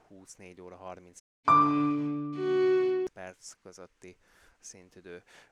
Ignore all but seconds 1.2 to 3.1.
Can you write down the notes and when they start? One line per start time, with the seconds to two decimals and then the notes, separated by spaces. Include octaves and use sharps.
1.48 D3 D6
2.36 F#4